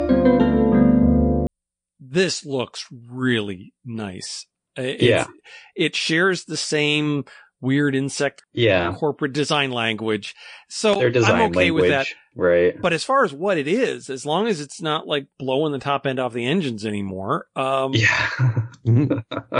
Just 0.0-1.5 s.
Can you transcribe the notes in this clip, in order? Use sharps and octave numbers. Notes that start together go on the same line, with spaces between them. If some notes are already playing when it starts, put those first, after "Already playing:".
Already playing: D2 D4 F4 D5 F5
D3 G3 B3 C4 C5
B3 B4
D2 A3 A4
D3 G3 B3
D2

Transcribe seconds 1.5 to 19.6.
this looks really nice. It, yeah. It shares the same weird insect yeah. corporate design language. So Their design I'm okay language, with that. Right. But as far as what it is, as long as it's not like blowing the top end off the engines anymore, um, yeah.